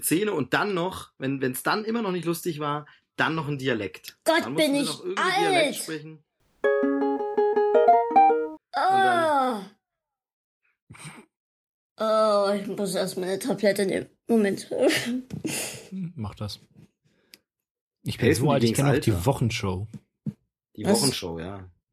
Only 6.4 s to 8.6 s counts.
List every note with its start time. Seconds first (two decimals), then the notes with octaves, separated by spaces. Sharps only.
6.64 G#4 C#5
6.83 C#4
7.01 G#4
7.19 G#4
7.37 G#4
7.56 G#4
7.74 A#4 D#5
7.88 F5
7.93 A#4
8.11 D#4
8.16 G5
8.29 A#4